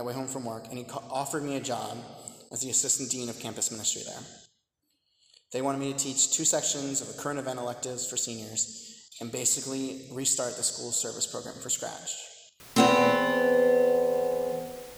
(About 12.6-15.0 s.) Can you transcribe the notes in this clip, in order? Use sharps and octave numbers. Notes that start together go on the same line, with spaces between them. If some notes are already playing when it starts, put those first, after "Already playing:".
E2 B3 C4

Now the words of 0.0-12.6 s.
way home from work, and he offered me a job as the assistant dean of campus ministry there. They wanted me to teach two sections of a current event electives for seniors and basically restart the school's service program from scratch.